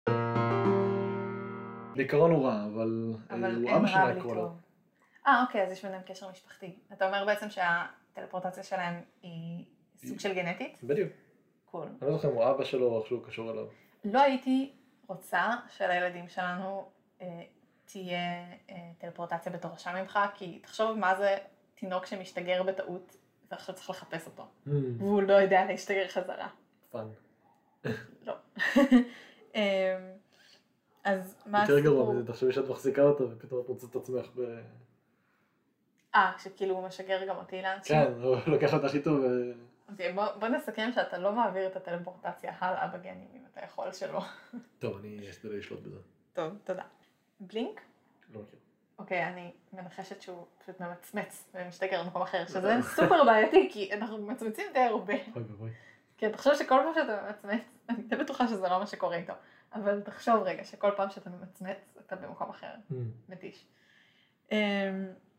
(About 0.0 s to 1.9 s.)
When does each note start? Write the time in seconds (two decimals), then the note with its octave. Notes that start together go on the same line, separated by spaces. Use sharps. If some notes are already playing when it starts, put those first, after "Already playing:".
0.07 A#2 A#4
0.35 A#2
0.50 G4
0.65 G3